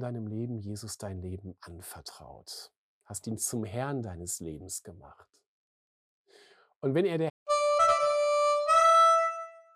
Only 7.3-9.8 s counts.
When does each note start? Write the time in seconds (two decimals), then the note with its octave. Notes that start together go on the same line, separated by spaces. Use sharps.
7.49 D5
7.79 E5
7.88 D5
7.99 D5
8.68 E5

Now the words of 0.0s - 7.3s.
deinem Leben Jesus dein Leben anvertraut, hast ihn zum Herrn deines Lebens gemacht. Und wenn er der